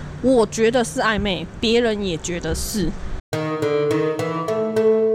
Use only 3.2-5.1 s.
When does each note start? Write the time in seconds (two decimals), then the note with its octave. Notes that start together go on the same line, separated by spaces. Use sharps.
3.33 D#3
3.62 D3
3.91 D#3
4.19 E3
4.48 A3
4.76 A3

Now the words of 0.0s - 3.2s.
我觉得是暧昧，别人也觉得是，